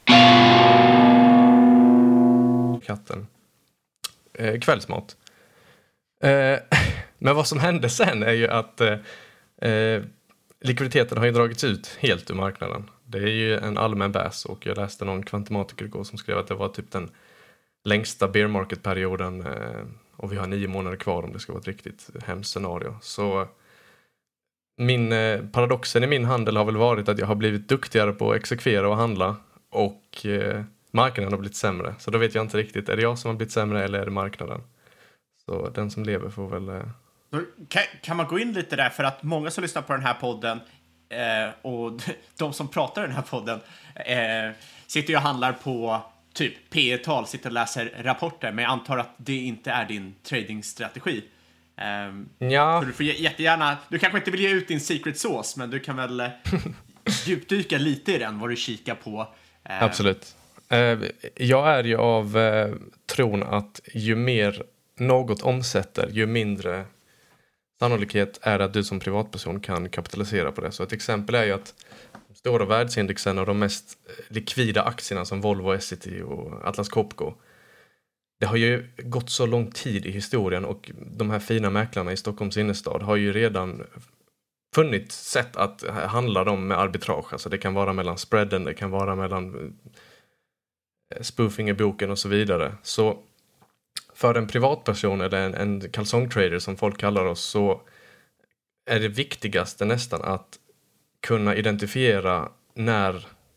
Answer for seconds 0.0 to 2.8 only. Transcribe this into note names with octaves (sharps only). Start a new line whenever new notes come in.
B2 F4